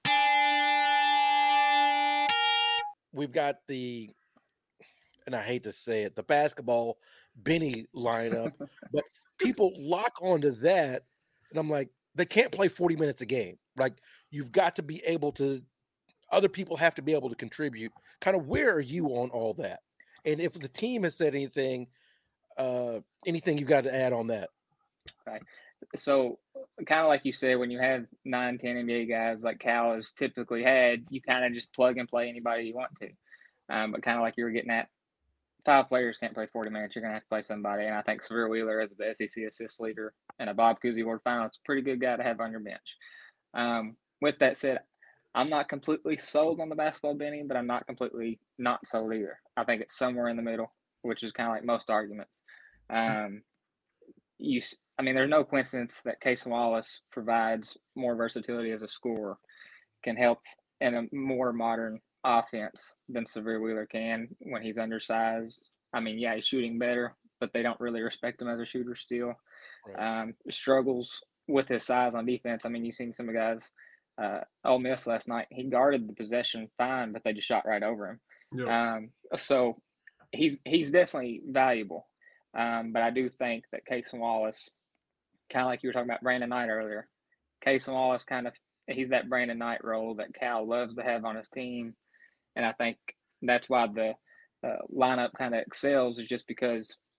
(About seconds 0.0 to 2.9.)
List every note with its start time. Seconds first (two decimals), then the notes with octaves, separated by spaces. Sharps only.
0.06 D4 G#5
2.30 A#4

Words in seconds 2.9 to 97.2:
We've got the, and I hate to say it, the basketball Benny lineup, but people lock onto that and I'm like, they can't play 40 minutes a game. Like, you've got to be able to, other people have to be able to contribute. Kind of where are you on all that? And if the team has said anything, uh, anything you've got to add on that? Okay. So, kind of like you said, when you have nine, 10 NBA guys like Cal has typically had, you kind of just plug and play anybody you want to. Um, but kind of like you were getting at, five players can't play 40 minutes. You're going to have to play somebody. And I think Sahvir Wheeler, as the SEC assist leader and a Bob Cousy Award finalist, a pretty good guy to have on your bench. Um, with that said, I'm not completely sold on the basketball Benny, but I'm not completely not sold either. I think it's somewhere in the middle, which is kind of like most arguments. Um, you, I mean, there's no coincidence that Cason Wallace provides more versatility as a scorer, can help in a more modern offense than Sahvir Wheeler can when he's undersized. I mean, yeah, he's shooting better, but they don't really respect him as a shooter still. Right. Um, struggles with his size on defense. I mean, you've seen some of the guys. Uh, Ole Miss last night, he guarded the possession fine, but they just shot right over him. Yeah. Um, so he's he's definitely valuable. Um, but I do think that Cason Wallace, kind of like you were talking about Brandon Knight earlier, Cason Wallace kind of he's that Brandon Knight role that Cal loves to have on his team and I think that's why the uh, lineup kind of excels is just because